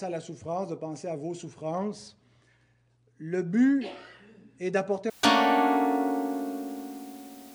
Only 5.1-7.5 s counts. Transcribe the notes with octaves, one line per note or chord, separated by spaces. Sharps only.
A3 A#3 C#4 D4 F#4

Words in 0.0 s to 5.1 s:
à la souffrance, de penser à vos souffrances. Le but est d'apporter